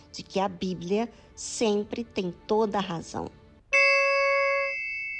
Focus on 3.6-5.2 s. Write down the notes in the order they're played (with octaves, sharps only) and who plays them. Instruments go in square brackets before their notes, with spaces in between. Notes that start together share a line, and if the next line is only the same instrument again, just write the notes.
[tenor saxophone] C#5 [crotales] C7 C#7 E7